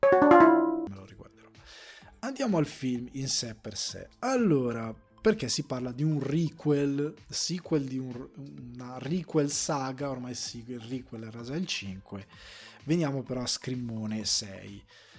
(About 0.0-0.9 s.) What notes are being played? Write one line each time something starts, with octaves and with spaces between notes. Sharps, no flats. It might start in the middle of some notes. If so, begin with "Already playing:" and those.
C#5
F#4
D4
F4
E4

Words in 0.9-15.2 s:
me lo riguarderò. Andiamo al film in sé per sé. Allora, perché si parla di un requel, sequel di un, una requel saga, ormai sì, il requel era già il 5. Veniamo però a Scrimmone 6.